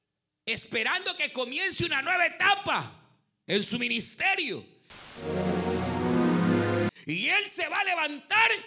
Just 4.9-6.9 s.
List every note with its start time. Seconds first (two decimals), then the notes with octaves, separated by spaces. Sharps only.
5.14 F2 D#3 F#3 A#3
5.52 B2 F#3 A#3
5.90 G#2 F3 B3 D#4
6.28 G#2 F3 B3 F4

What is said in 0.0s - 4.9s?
esperando que comience una nueva etapa en su ministerio.